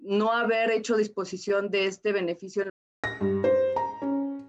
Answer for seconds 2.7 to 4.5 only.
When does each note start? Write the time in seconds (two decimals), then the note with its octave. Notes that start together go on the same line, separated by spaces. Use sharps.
3.04 A#6
3.21 G2
3.44 C5
3.76 A#5
4.02 C#4